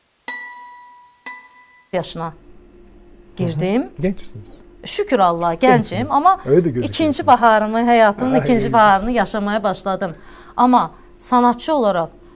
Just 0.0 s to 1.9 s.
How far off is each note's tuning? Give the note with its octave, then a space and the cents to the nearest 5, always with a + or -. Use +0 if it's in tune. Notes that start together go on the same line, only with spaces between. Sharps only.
B5 -15
B5 +10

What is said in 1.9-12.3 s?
yaşına girdim. Gençsiniz. Şükür Allah gəncim gözüküyorsunuz. ikinci baharımı, həyatımın Ay. ikinci baharını yaşamaya başladım. Ama sanatçı olarak